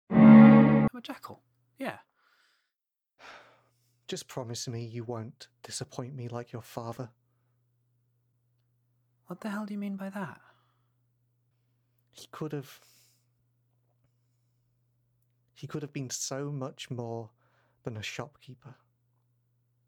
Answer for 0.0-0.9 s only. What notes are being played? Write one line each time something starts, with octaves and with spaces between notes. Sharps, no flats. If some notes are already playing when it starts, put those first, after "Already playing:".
D2 D#3 C#4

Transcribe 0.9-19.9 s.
I'm a jackal. Yeah. Just promise me you won't disappoint me like your father. What the hell do you mean by that? He could have. He could have been so much more than a shopkeeper.